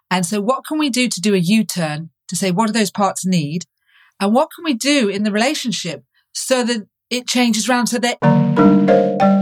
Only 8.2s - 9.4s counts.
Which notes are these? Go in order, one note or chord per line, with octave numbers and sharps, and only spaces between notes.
D3 D#3 F#3 A#3 D5 A#5
G3 G#3 D4 D#4 A#4 B5
A#4 C5 C#5 D#5 F5
G3 D5 G5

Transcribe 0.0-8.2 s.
And so, what can we do to do a U turn to say, what do those parts need? And what can we do in the relationship so that it changes around so they're